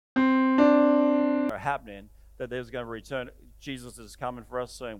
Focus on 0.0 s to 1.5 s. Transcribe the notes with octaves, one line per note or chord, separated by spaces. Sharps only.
C4
D4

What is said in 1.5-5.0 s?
are happening that there's going to return. Jesus is coming for us soon.